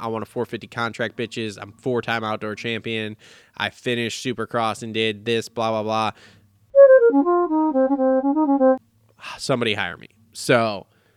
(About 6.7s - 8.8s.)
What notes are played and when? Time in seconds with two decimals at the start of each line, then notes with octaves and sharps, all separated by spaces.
6.75 C#5
6.87 C5
6.99 A#4
7.11 C#4
7.23 F4
7.48 D#4
7.72 C4
7.88 C#4
7.97 C4
8.22 C#4
8.34 D#4
8.46 C#4
8.58 C4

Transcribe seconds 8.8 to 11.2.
Somebody hire me. So